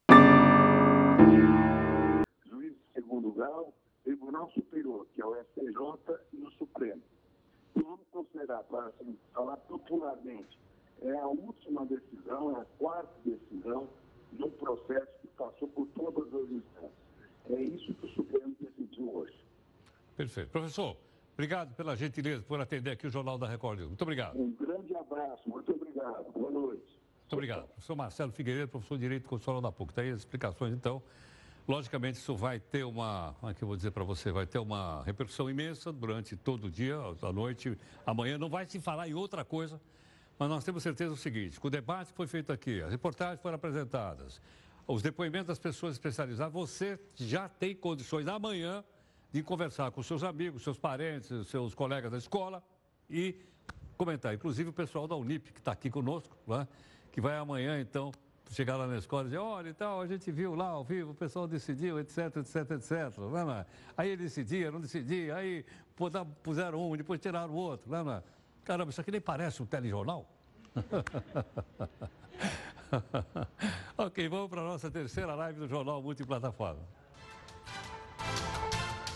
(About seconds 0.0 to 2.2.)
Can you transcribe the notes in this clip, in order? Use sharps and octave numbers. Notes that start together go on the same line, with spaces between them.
G1 C#3 D6 A6
D#2 A2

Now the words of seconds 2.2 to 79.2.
juiz de segundo grau, Tribunal Superior, que é o STJ, e o Supremo. E vamos considerar, para assim, falar popularmente, é a última decisão, é a quarta decisão de um processo que passou por todas as instâncias. É isso que o Supremo decidiu hoje. Perfeito. Professor, obrigado pela gentileza por atender aqui o Jornal da Record. Muito obrigado. Um grande abraço, muito obrigado. Boa noite. Muito obrigado. Professor Marcelo Figueiredo, professor de Direito Constitucional da PUC. Está aí as explicações, então. Logicamente, isso vai ter uma, como é que eu vou dizer para você, vai ter uma repercussão imensa durante todo o dia, à noite, amanhã. Não vai se falar em outra coisa mas nós temos certeza do seguinte: que o debate foi feito aqui, as reportagens foram apresentadas, os depoimentos das pessoas especializadas, você já tem condições amanhã de conversar com seus amigos, seus parentes, seus colegas da escola e comentar. Inclusive o pessoal da Unip, que está aqui conosco, né? Que vai amanhã, então, chegar lá na escola e dizer, olha, então, a gente viu lá ao vivo, o pessoal decidiu, etc, etc, etc. Né, aí ele decidia, não decidia, aí puseram um, depois tiraram o outro. Né, Caramba, isso aqui nem parece um telejornal. ok, vamos para a nossa terceira live do Jornal Multiplataforma.